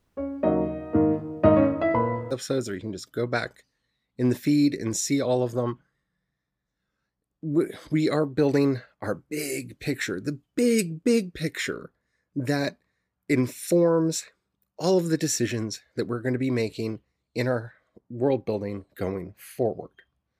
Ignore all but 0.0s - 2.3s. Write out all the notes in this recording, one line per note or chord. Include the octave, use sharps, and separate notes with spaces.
C#4 C#5
D#2 C#3 F#3 A#3 D#4 D#5
G#2 D#3 A#3
G#2 D#3 A#3 D#4 D#5
C#4 C#5
E4 E5
A#2 A#3 B4 B5